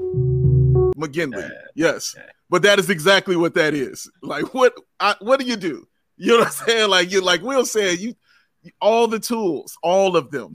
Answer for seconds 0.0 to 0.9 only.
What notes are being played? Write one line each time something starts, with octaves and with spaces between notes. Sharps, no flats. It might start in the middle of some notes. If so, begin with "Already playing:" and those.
Already playing: F#4
D2 C3 D#3
D2 C3 D#3
F#4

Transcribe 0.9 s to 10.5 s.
McGinley. Yes, but that is exactly what that is. Like what? I, what do you do? You know what I'm saying? Like you, like Will said, you all the tools, all of them.